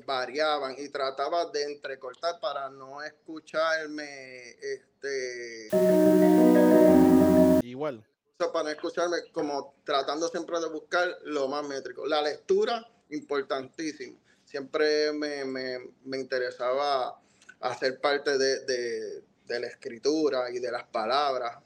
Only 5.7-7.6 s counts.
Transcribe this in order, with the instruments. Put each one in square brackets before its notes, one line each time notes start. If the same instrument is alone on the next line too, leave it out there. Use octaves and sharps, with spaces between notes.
[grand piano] F#3 [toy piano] D#5
[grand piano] D#4 [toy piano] D#5
[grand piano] F#3 [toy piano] D#5
[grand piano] D#4 [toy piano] F5
[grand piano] B3
[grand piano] D#4 [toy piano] D5
[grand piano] F#3 [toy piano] D#5
[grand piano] F2
F2
[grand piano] F#3 [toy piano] D#5
[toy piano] D#5